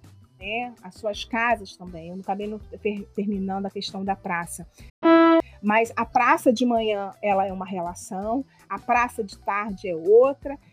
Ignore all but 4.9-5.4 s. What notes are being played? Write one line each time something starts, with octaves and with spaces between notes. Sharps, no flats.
E4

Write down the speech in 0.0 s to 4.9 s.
né? As suas casas também. Eu não acabei não terminando a questão da praça,